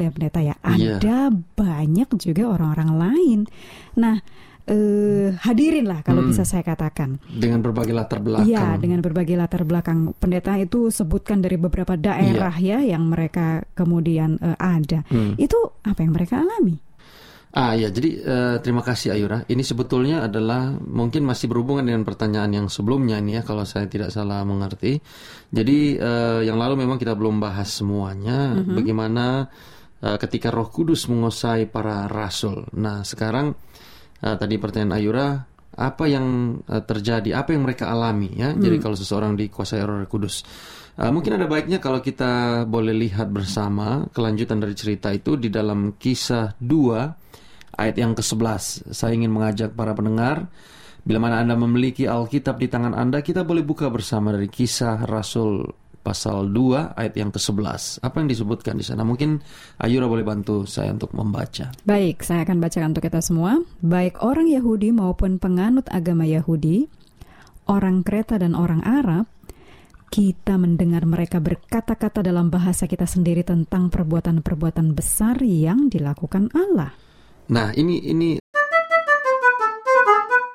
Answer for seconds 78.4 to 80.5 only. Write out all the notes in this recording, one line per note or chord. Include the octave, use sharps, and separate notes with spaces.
D5
E5
E5
D5
C5
B4
A4
C5
B4
G#4
A4
B4